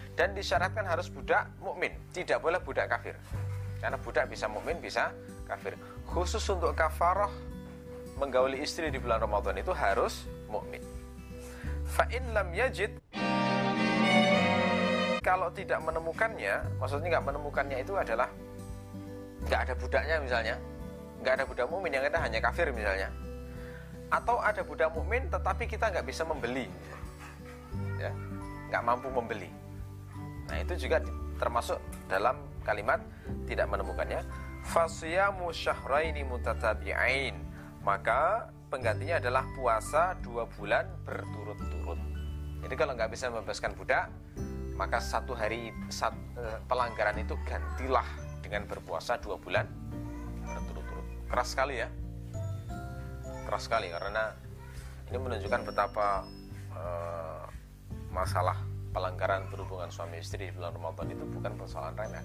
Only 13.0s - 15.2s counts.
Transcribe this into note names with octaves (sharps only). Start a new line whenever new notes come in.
C3 G3 A#3 D#4 G4
C3 F#3 A3 D#4 G4
D5 F#5
G2 F#3 A#3 C5 D#5